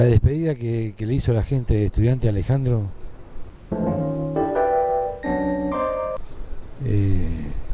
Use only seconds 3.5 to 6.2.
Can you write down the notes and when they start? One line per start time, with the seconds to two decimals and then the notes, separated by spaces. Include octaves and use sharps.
3.71 C#2 G2 E3 F3 G#3 A3
3.87 D#3 C#4 F4
4.36 D4 E4 G4 A4 D5
4.54 F#4 A#4 B4 D5 E5 G5
5.23 C2 F#3 B3 C#4 D4 A#6
5.72 C5 D5 D#5 A#5 C6 D6